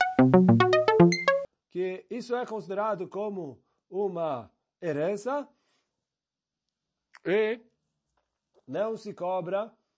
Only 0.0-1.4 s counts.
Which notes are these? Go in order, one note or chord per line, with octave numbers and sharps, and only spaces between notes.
F#5
C3
F#3
A#2
F#4
D#5
A4
F3
C7
C#5